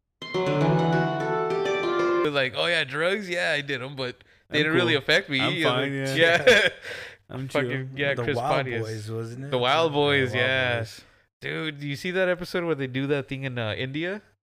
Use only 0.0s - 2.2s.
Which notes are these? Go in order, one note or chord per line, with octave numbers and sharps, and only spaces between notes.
C6
F#3
D3
E3
F#5
F#4
A4
G4
D5
F4
C5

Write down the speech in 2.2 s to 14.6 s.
He's like, oh yeah, drugs, yeah, I did them, but they I'm didn't really affect me. I'm fine, like, yeah. yeah. I'm chill. fucking yeah, the Chris Wild Pontius. Boys, wasn't it? The Wild Boys, Wild yeah. Boys. Dude, do you see that episode where they do that thing in uh, India